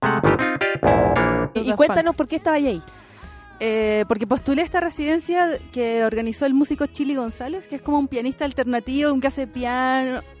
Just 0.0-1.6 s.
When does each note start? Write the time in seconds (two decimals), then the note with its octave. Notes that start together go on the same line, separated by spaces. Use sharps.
0.02 C3 G#3 A3 F#5
0.24 G1 D#3 E3 A3 G4 D#5
0.39 C4 D#4 F4
0.61 F4 G4 D5 D#5 F5
0.83 A#1 E2 G#2 E4
1.16 A#1 E3 A#3 D4 C#5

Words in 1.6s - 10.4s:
los Y cuéntanos por qué estaba ahí. Eh, porque postulé esta residencia que organizó el músico Chili González, que es como un pianista alternativo, un que hace piano,